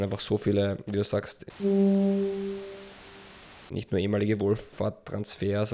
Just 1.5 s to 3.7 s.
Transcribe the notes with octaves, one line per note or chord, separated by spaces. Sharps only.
G3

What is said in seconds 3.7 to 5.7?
nicht nur ehemalige Wohlfahrt-Transfers,